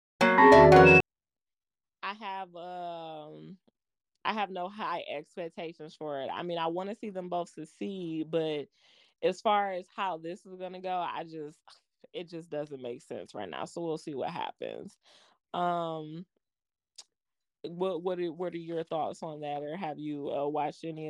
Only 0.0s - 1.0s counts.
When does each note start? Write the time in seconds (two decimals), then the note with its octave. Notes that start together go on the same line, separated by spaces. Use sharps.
0.21 F#3 A#3
0.38 C4 C#4 G#4 A5 B5 C#6 A#6
0.52 E2 D#3 F#4 D5 E5
0.72 F3 F#3 C#4 F#4 A#4 B4 F#5
0.85 F#5 A#5 G#6 E7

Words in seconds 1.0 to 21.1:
I have um I have no high expectations for it. I mean, I want to see them both succeed, but as far as how this is gonna go, I just it just doesn't make sense right now. So we'll see what happens. Um what what are, what are your thoughts on that or have you uh, watched any